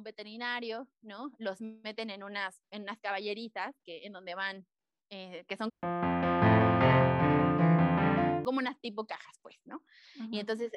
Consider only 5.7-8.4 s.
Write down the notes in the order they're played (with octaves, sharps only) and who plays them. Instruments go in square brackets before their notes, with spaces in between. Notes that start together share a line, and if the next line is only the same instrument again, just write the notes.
[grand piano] F3
F2
F3
[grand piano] F2 [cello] A2
[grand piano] F3
[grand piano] F2 [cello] C3
[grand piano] F2
[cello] D3 [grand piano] F3
[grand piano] F3
[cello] E3 [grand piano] F3
[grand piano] F2
[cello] D3 [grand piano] G3
[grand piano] F4